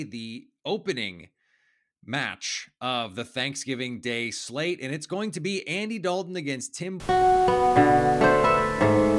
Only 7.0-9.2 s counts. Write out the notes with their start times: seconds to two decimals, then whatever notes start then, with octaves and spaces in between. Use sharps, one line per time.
7.09 F#4
7.48 B3
7.76 B2 D3
8.21 A3 D4 C5
8.44 A4 B4 E5
8.81 G#2 A3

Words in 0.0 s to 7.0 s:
The opening match of the Thanksgiving Day slate, and it's going to be Andy Dalton against Tim